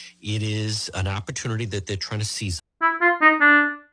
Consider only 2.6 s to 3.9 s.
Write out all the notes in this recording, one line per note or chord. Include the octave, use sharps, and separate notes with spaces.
E4
F4
D#4
D4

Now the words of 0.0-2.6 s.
It is an opportunity that they're trying to seize